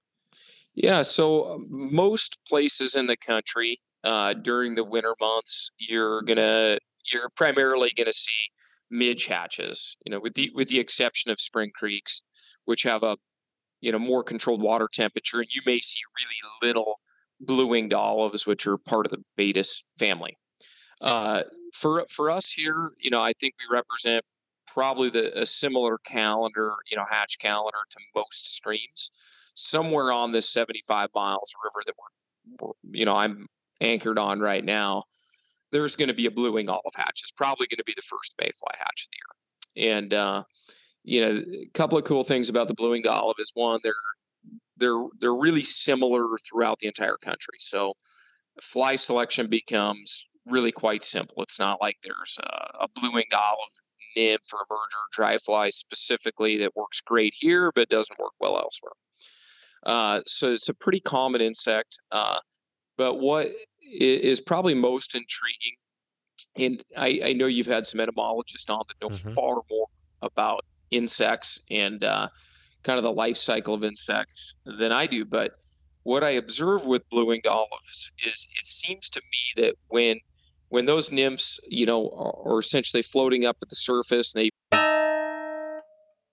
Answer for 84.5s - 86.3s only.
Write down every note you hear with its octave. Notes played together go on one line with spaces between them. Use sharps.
D#4 D#5 E5 A5